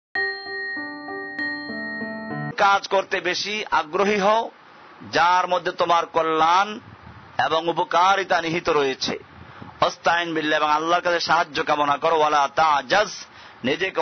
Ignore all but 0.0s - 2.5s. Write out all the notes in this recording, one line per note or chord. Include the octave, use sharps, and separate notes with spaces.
G4 A#6
G4
D4
G4
D4 A#6
A3
A3
D3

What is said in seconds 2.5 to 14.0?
কাজ করতে বেশি আগ্রহী হও, যার মধ্যে তোমার কল্যাণ এবং উপকারিতা নিহিত রয়েছে। অস্তাইন বিল্লা এবং আল্লাহর কাছে সাহায্য কামনা করো, ওয়ালা তাজাজ নিজেকে